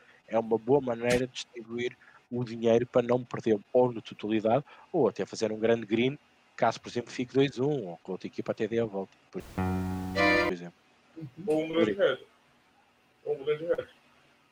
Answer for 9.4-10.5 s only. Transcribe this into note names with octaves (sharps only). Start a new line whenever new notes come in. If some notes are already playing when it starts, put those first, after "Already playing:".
F#2
D#4 F4 B4 D5